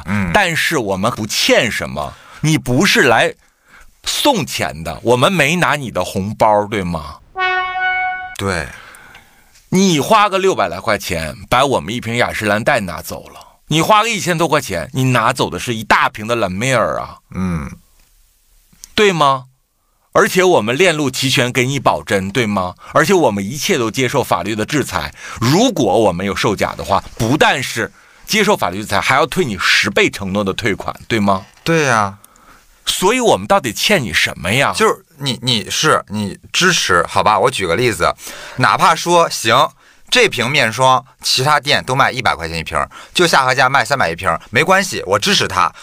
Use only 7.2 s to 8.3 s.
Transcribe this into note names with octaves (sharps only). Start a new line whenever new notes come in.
F#4
F#5